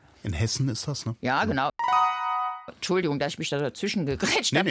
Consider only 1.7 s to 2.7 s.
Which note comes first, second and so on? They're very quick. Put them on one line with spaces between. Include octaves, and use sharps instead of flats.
A#5 B5 F#5 D#6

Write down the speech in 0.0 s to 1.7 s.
in Hessen ist das, ne? Ja, genau.